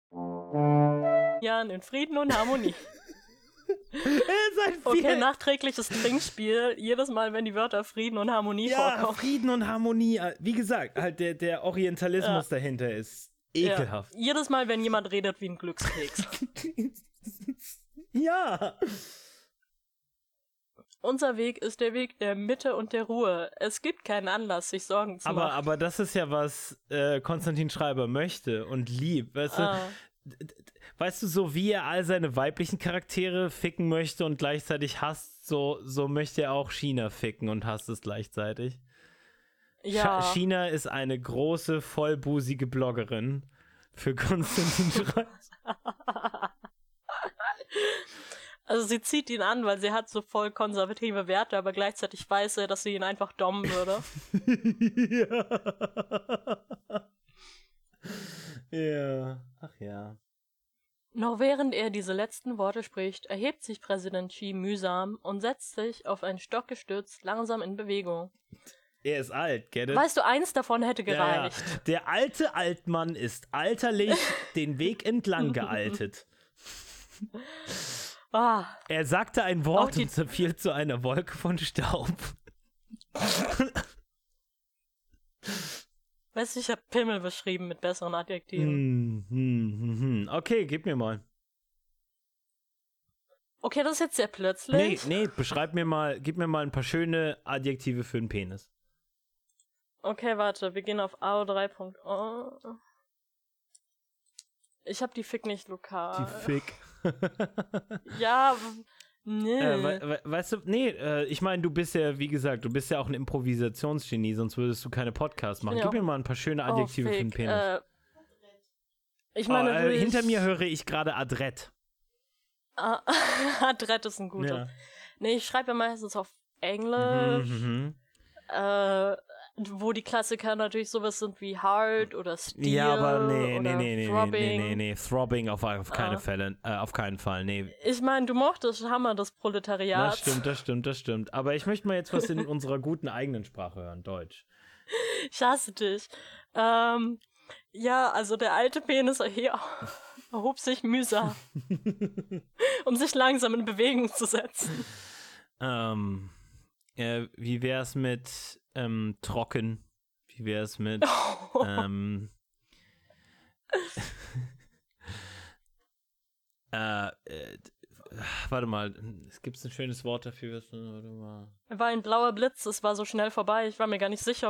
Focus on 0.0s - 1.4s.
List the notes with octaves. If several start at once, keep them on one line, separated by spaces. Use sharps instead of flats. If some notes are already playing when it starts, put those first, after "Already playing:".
F2
D3
E5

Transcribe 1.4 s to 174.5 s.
Jahren in Frieden und Harmonie. Okay, nachträgliches Trinkspiel. Jedes Mal, wenn die Wörter Frieden und Harmonie ja, vorkommen. Frieden und Harmonie. Wie gesagt, halt der, der Orientalismus dahinter ist ekelhaft. Ja. Jedes Mal, wenn jemand redet wie ein Glückskeks. Ja. Unser Weg ist der Weg der Mitte und der Ruhe. Es gibt keinen Anlass, sich Sorgen zu Aber, machen. aber das ist ja, was äh, Konstantin Schreiber möchte und liebt. Weißt, Ah. du, weißt du, so wie er all seine weiblichen Charaktere ficken möchte und gleichzeitig hasst, so, so möchte er auch China ficken und hasst es gleichzeitig. ja. China ist eine große, vollbusige Bloggerin für Konstantin Schreiber. Also sie zieht ihn an, weil sie hat so voll konservative Werte, aber gleichzeitig weiß er, dass sie ihn einfach dommen würde. ja. Ach ja. Noch während er diese letzten Worte spricht, erhebt sich Präsident Xi mühsam und setzt sich auf einen Stock gestützt langsam in Bewegung. Er ist alt, get it? Weißt du, eins davon hätte Ja, gereicht. ja. Der alte Altmann ist alterlich den Weg entlang gealtet. Ah, Er sagte ein Wort und zerfiel zu einer Wolke von Staub. Weißt du, ich habe Pimmel beschrieben mit besseren Adjektiven. Hm, hm, hm, hm. Okay, gib mir mal. Okay, das ist jetzt sehr Nee, plötzlich. nee, beschreib mir mal, gib mir mal ein paar schöne Adjektive für einen Penis. Okay, warte, wir gehen auf AO3.0. Ich habe die Fick nicht lokal. Die Fick. ja, nee. Äh, we we weißt du, nee, äh, ich meine, du bist ja, wie gesagt, du bist ja auch ein Improvisationsgenie, sonst würdest du keine Podcasts machen. Gib mir mal ein paar schöne Oh, Adjektive für einen Fick, Penis. Äh, ich oh, meine, äh, hinter mir höre ich gerade Adrett. Ah, Adrett ist ein guter. Ja. Nee, ich schreibe ja meistens auf Englisch. Mhm. äh, wo die Klassiker natürlich sowas sind wie Hard oder Steel Ja, aber nee, nee, oder nee, nee, Throbbing. nee, nee, nee, Throbbing auf, auf keine Ah. Fälle, äh, auf keinen Fall, nee. Ich meine, du mochtest Hammer des Proletariats. Das stimmt, das stimmt, das stimmt. Aber ich möchte mal jetzt was in unserer guten eigenen Sprache hören, Deutsch. Ich hasse dich. Ähm, ja, also der alte Penis erhe- erhob sich mühsam, um sich langsam in Bewegung zu setzen. Ähm, äh, wie wär's mit ähm, trocken? Wie wär's mit ähm, äh, äh, warte mal, es gibt ein schönes Wort dafür. Was, warte mal. War ein blauer Blitz, es war so schnell vorbei, ich war mir gar nicht sicher,